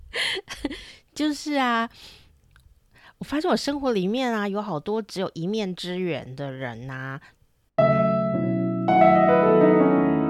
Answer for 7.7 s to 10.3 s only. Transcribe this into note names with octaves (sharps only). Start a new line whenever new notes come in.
D#2 C#3 F#3 A3 E5
B2 F#3 C#4 E4
F#2 D#3 F#3 A3 E4 F#5
E5
D#5
B4
D#3 F#3 B3 E4 A4
D#4
C#4
E2 D#3 A3 E4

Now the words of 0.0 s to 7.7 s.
就是啊，我发现我生活里面啊，有好多只有一面之缘的人啊，